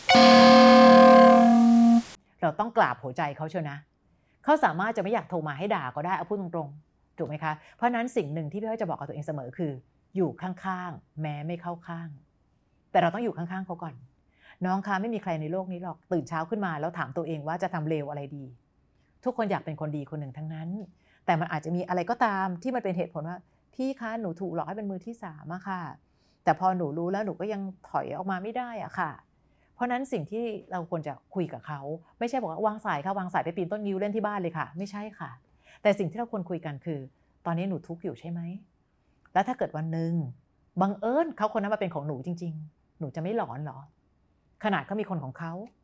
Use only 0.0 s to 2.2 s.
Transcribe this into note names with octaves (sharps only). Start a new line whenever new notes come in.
A#3 C5 F#5